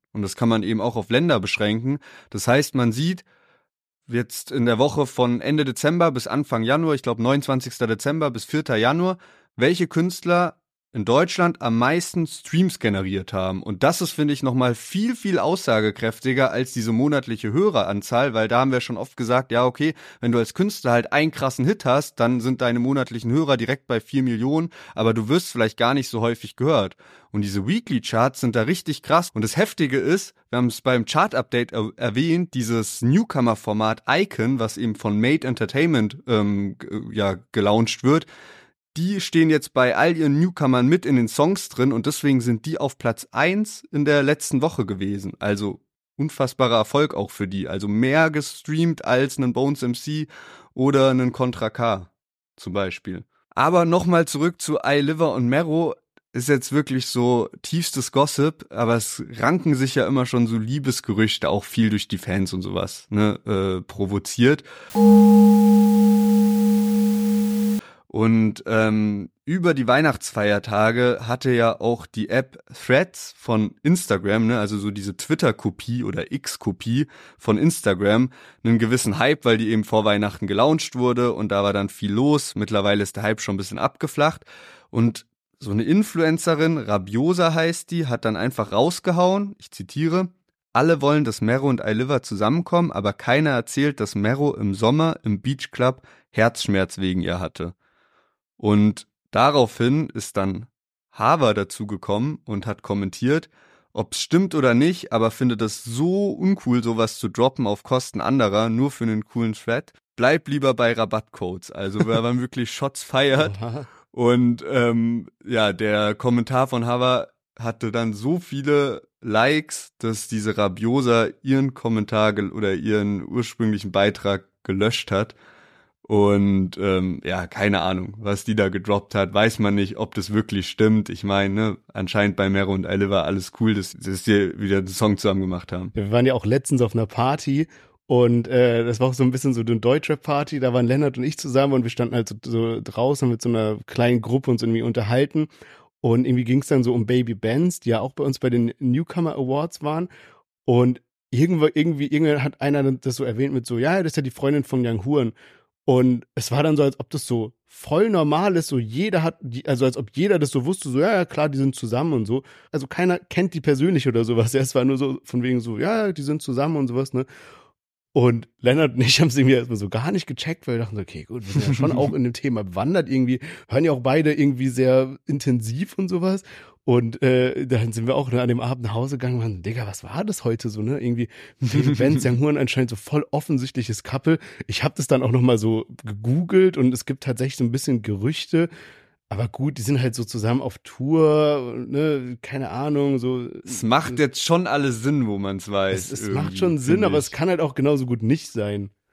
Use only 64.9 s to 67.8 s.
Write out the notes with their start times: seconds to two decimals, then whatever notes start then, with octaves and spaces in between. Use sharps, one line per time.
64.95 G#3 A#4